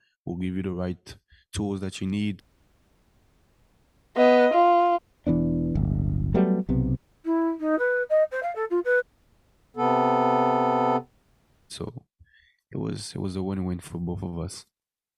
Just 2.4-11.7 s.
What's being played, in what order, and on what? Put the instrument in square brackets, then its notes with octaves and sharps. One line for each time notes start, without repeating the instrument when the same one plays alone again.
[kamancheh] B3 D#5
F4
[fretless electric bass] E1 E3 B3 D4
D1 G1
F#3 G3 A3 B3
B1 C3 B3
[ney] E4
D#4
B4
D#5
C5
F5
A4
F4
B4
[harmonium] C3 B3 A4